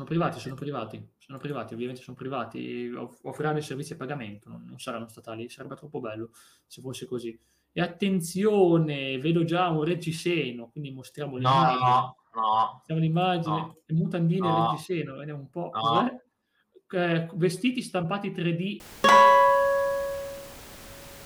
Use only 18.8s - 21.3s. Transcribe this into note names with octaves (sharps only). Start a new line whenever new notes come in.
C#5 B5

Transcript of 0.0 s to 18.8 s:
privati, sono privati, sono privati, ovviamente sono privati, offriranno i servizi a pagamento, non, non saranno statali, sarebbe troppo bello se fosse così. E attenzione, vedo già un reggiseno, quindi mostriamo l'immagine. No, no, Mostriamo l'immagine, no, mutandine no, reggiseno, vediamo un po'. No. Eh, vestiti stampati 3D